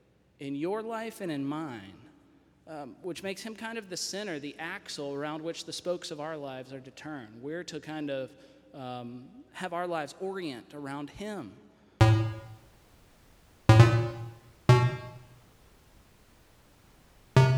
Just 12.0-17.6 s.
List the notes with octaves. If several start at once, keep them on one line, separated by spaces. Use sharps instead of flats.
A2
A2
A#2
B2
C3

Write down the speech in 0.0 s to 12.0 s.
in your life and in mine, um, which makes him kind of the center, the axle around which the spokes of our lives are to turn. We're to kind of um, have our lives orient around him.